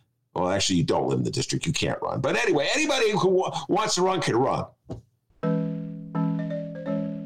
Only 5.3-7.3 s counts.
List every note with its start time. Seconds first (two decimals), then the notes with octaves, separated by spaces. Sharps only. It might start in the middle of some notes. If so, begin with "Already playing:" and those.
5.43 E3 G#3 C#4 B4
6.15 E3 G#3 C#4
6.39 D#5
6.50 D5
6.75 C5
6.86 E3 G#3 C#4 C#5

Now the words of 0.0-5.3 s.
Well, actually, you don't live in the district. You can't run. But anyway, anybody who wants to run can run.